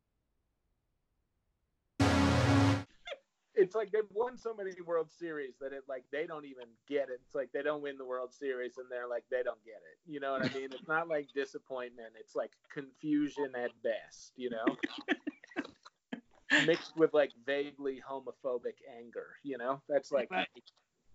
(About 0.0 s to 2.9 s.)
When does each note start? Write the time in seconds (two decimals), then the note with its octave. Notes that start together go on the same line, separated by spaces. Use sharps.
2.00 F2 G#2 B2 C#4